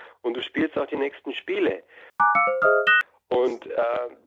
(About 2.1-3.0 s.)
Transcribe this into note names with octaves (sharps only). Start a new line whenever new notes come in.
G#5 A#5 D6 F#6
F5 D6 E6 C#7
C5
G#4 C5 D#5 E5 D#6 F6
D#6 F#6 A#6 E7 G7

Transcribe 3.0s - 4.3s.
Und äh,